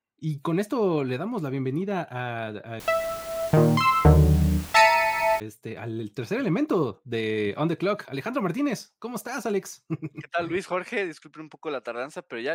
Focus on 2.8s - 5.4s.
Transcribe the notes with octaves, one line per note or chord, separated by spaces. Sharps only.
E5
A#2 D#3
C6 E6
D#2 D3 D#3 F#3
E5 A5 A#5 B6 C#7 D#7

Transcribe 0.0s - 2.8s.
Y con esto le damos la bienvenida a,